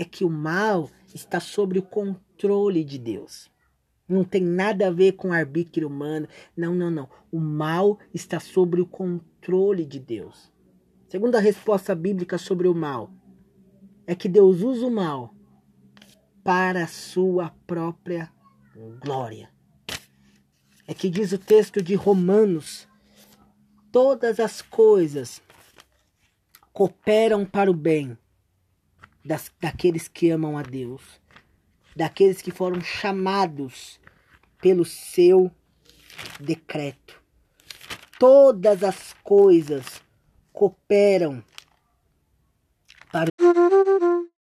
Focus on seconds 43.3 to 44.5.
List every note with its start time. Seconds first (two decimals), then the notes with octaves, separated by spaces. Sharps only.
43.40 F4
43.55 F4
43.70 G4
43.85 G4
44.00 F4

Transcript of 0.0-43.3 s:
que o mal está sob o controle de Deus. Não tem nada a ver com arbítrio humano. Não, não, não. O mal está sob o controle de Deus. Segunda resposta bíblica sobre o mal é que Deus usa o mal para a sua própria glória. É que diz o texto de Romanos: todas as coisas cooperam para o bem das, daqueles que amam a Deus, daqueles que foram chamados pelo seu decreto. Todas as coisas cooperam para